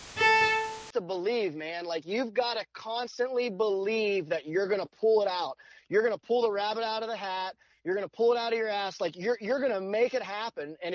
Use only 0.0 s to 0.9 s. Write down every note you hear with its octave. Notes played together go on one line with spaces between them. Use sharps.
A4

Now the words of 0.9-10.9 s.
to believe, man. Like, you've got to constantly believe that you're going to pull it out. You're going to pull the rabbit out of the hat. You're going to pull it out of your ass. Like, you're, you're going to make it happen. And